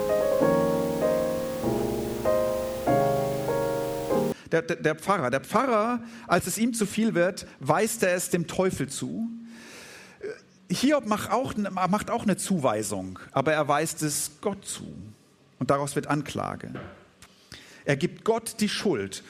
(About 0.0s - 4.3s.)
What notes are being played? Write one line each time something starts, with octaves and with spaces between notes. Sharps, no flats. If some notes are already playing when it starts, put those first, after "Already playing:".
Already playing: G#2 D#3 G3 C4 G#4 C5
D#5
C#5
C5
F2 D#3 A#3 C#4 A#4 C#5
C5 D#5
C2 A#2 G#3
C5 D#5
C3 D#3 G#3 D#4 C#5 F5
A#4 C#5
D#3 G3 A#3 G#4 C5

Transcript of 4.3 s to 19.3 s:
der, der Pfarrer. Der Pfarrer, als es ihm zu viel wird, weist er es dem Teufel zu. Hiob macht auch, macht auch eine Zuweisung, aber er weist es Gott zu. Und daraus wird Anklage. Er gibt Gott die Schuld.